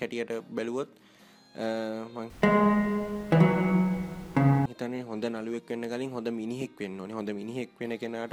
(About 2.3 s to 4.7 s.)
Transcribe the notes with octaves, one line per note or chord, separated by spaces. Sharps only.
G#3
E3
F#3
C#3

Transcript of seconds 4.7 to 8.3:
හිතන්නේ හොඳ නළුවෙක් වෙන්න කලින් හොඳ මිනිහෙක් වෙන්න ඕනේ. හොඳ මිනිහෙක් වෙන කෙනාට